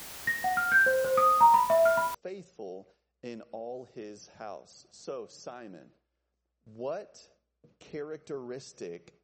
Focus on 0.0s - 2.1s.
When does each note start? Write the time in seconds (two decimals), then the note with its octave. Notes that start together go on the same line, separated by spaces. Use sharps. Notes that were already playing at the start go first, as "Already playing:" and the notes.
0.27 A#6
0.44 F#5
0.57 F6
0.72 G6
0.86 C5
1.05 C5
1.17 D#6
1.41 A#5
1.54 B5
1.70 E5
1.85 F6
1.97 B5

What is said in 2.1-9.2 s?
faithful in all his house. So, Simon, what characteristic